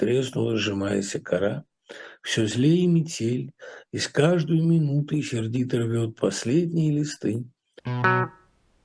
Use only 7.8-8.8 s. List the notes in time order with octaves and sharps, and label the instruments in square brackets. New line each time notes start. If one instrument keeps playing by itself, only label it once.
[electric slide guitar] B2
[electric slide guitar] B2 [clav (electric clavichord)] F#3